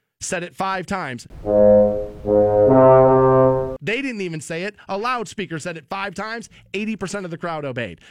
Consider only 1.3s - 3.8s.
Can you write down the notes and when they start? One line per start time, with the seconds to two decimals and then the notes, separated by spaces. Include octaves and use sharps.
1.44 G#2
2.25 G#2
2.66 C3
3.06 C3